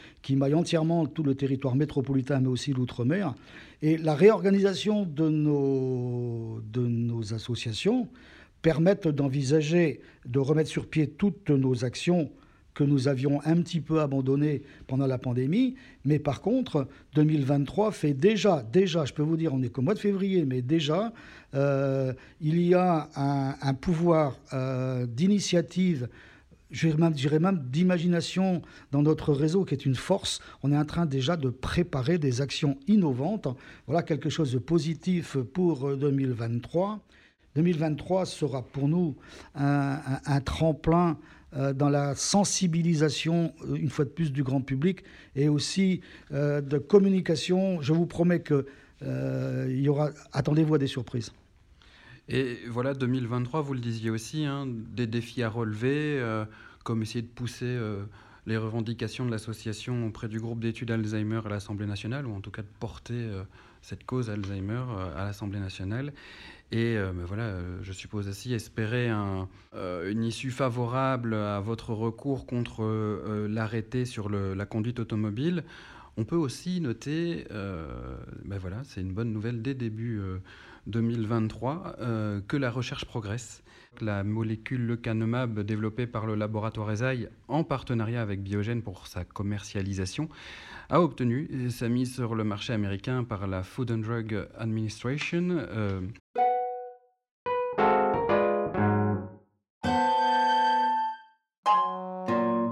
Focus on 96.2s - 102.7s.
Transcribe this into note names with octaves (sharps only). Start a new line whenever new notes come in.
B4 F#5
B4
G#3 C4 F#4 A4 C5 F5
A#4
G#3 F4 B4 D5
G#2 F#3
B3 C5 F#5 A5 G6
F#3 G#5 C6
A#2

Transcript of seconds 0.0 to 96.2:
qui maillent entièrement tout le territoire métropolitain, mais aussi l'outre-mer. Et la réorganisation de nos, de nos associations permettent d'envisager de remettre sur pied toutes nos actions que nous avions un petit peu abandonné pendant la pandémie. Mais par contre, 2023 fait déjà, déjà, je peux vous dire, on est qu'au mois de février, mais déjà, euh, il y a un, pouvoir euh, d'initiative dirais même d'imagination dans notre réseau qui est une force. On est en train déjà de préparer des actions innovantes. Voilà quelque chose de positif pour 2023. 2023 sera pour nous un, tremplin euh, dans la sensibilisation, euh, une fois de plus, du grand public et aussi euh, de communication. Je vous promets que il y aura. Attendez-vous à des surprises. Et voilà, 2023, vous le disiez aussi, hein, des défis à relever, comme essayer de pousser les revendications de l'association auprès du groupe d'études Alzheimer à l'Assemblée nationale, ou en tout cas de porter cette cause Alzheimer à l'Assemblée nationale. Et ben voilà, je suppose aussi espérer une issue favorable à votre recours contre l'arrêté sur la conduite automobile. On peut aussi noter, ben voilà, c'est une bonne nouvelle dès début 2023, euh, que la recherche progresse. La molécule lecanemab développée par le laboratoire ESAI en partenariat avec Biogen pour sa commercialisation a obtenu sa mise sur le marché américain par la Food and Drug Administration.